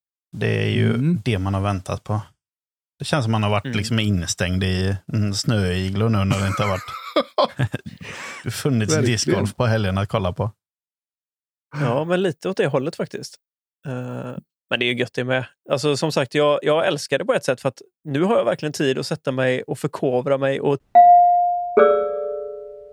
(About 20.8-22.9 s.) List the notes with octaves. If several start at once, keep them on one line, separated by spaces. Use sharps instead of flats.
F5
G#4 A4 C5 D5 D6 E6